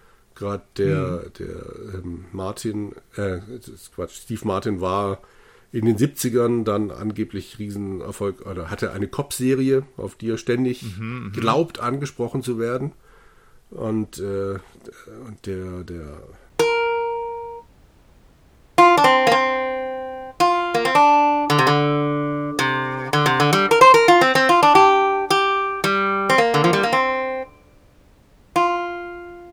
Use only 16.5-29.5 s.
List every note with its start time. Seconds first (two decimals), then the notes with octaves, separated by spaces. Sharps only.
16.59 A#4
18.78 F4
18.97 D4
19.04 C4
19.27 A#3
19.32 C4
20.40 F4
20.74 A#3
20.85 C4
20.95 D4
21.50 D3
21.59 C3
21.67 D3
22.59 C3
23.13 D3
23.26 C3
23.40 D3
23.53 G3
23.71 A#4
23.81 C5
23.94 A#4
24.08 F4
24.21 C4
24.35 C4
24.49 F4
24.63 D4
24.75 G4
25.30 G4
25.84 G3
26.30 C4
26.38 A#3
26.54 D3
26.64 F3
26.73 G3
26.83 A#3
26.93 C4
28.56 F4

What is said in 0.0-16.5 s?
Gerade der, hm. der ähm, Martin, äh, Quatsch, Steve Martin war in den 70ern dann angeblich Riesenerfolg oder hatte eine Cop-Serie, auf die er ständig mhm, mhm, glaubt, angesprochen zu werden. Und, äh, und der, der